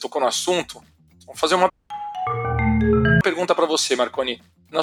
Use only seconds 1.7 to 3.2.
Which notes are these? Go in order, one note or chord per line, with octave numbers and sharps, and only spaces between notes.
G#5
F#5
A#2
D#2
A3
G#4
C3
E3